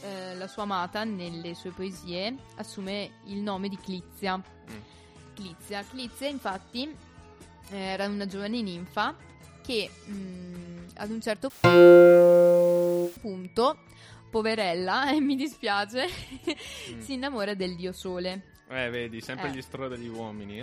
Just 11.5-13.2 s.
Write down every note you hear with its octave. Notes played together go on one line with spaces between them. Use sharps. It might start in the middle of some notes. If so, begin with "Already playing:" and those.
F3 F4